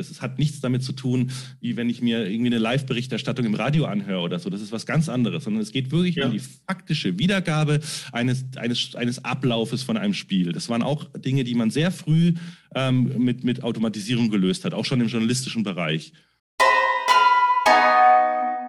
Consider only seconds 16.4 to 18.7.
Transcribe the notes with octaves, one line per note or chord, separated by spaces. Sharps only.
B4 C5 A#5 B5
B4 B5 F6
B3 D#4 G#5 C#6